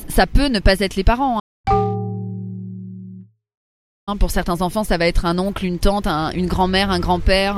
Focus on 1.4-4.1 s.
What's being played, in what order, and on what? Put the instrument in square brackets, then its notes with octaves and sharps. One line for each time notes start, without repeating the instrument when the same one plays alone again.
[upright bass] A2 F#3 [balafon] G#4 G5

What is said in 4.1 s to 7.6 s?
Hein. Pour certains enfants, ça va être un oncle, une tante, un- une grand-mère, un grand-père,